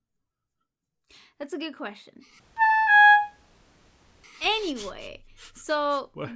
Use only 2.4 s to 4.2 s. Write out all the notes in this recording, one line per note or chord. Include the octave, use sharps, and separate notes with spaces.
A5
G#5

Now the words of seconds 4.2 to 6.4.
Anyway, so What?